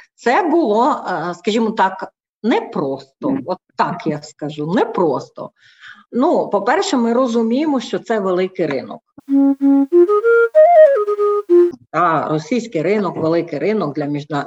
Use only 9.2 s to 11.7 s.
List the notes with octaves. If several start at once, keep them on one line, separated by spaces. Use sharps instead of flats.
C#4
C#4
F4
G#4
A#4
D#5
F5
D#5
C#5
G#4
G#4
G#4
F4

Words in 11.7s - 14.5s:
А російський ринок, великий ринок для міжна...